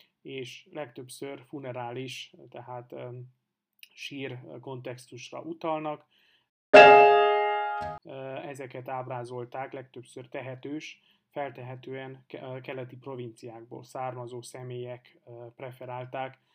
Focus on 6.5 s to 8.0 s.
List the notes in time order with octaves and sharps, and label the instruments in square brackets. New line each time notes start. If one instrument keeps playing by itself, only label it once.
[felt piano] G#4 D#5 F5 G#5 E7